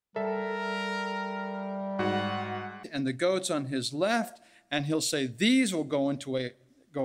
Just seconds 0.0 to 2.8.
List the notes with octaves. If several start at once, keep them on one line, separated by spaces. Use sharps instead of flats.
G3 A4 A#4 E5 A5
G#2 F#4 F#5